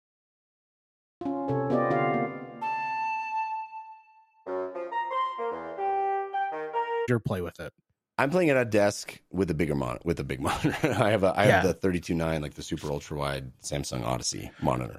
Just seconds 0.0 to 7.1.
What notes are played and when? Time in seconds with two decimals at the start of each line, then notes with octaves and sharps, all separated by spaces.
1.21 C#4 F4
1.48 C3 A4 C#5
1.70 B3 C4 F4 G4 D5 D#5
1.90 D3 F4 G4 F5
2.14 A#3
2.61 A5
4.47 F#2
4.75 F3
4.92 A#5
5.11 C6
5.38 A#3
5.52 E2
5.78 G4
6.33 G5
6.52 D#3
6.74 A#4